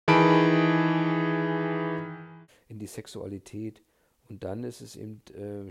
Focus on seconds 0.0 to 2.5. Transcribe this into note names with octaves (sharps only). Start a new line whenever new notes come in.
D#3 E3 G#4 A5 B5 D7